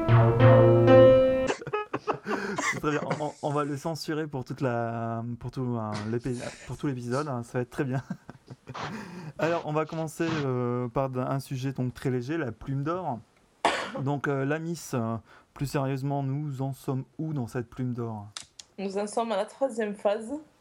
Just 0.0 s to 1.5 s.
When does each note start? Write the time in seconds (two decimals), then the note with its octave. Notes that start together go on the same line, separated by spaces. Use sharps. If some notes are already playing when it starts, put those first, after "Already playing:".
Already playing: E4
0.08 A#2
0.40 A#2 C4
0.87 C4